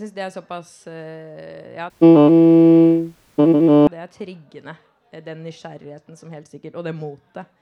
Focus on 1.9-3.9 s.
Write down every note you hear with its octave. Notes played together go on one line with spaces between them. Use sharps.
E3
D3
E3
D3
E3
D3
E3
D3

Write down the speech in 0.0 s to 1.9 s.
syns det er såpass eh, Ja,